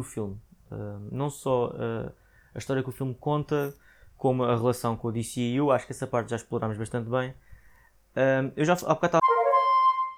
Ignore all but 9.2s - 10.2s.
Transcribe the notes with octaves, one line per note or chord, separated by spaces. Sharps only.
C6
A#4
F5
C#5
C6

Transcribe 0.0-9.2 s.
filme. não só uh, a história que o filme conta como a relação com o DCU, acho que essa parte já explorámos bastante bem. Um, eu já há bocado estava